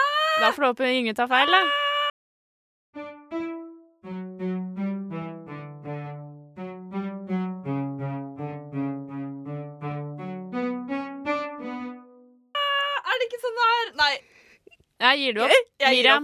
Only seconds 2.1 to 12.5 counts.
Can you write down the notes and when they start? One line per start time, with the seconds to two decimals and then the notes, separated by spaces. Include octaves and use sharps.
2.95 D4
3.32 E4
4.04 F#3
4.40 F#3
4.76 G3
5.12 E3
5.48 D3
5.84 D3
6.57 F#3
6.93 G3
7.28 F#3
7.65 C#3
8.00 C#3
8.37 D3
8.73 C#3
9.09 C#3
9.45 D3
9.81 D3
10.18 F#3
10.54 B3
10.90 C#4
11.26 D4
11.62 B3